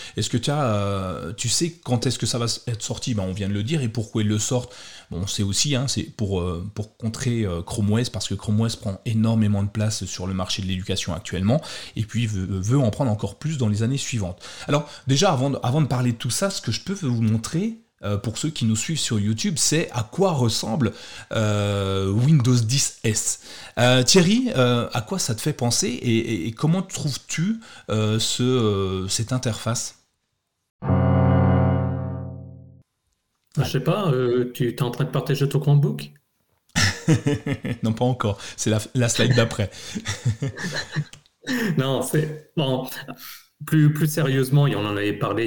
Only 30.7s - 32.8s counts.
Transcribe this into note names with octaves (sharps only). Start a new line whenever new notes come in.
F#2 C3